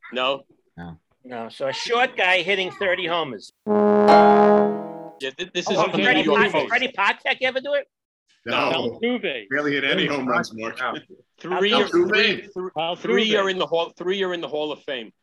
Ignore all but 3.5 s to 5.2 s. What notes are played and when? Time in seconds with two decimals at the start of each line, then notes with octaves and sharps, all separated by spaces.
3.68 G#3
4.08 E3 D#4 F5